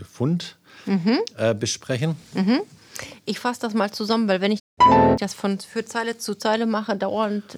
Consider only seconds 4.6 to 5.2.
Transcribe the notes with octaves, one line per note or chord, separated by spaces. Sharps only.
E2 B2 A3 C4 B5
A5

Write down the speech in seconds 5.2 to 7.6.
das von für Zeile zu Zeile mache, dauernd